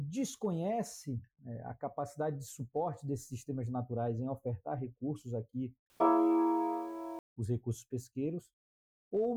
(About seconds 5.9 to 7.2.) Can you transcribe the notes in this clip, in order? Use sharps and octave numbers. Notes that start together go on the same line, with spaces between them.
A#3 E4 G#4 C#5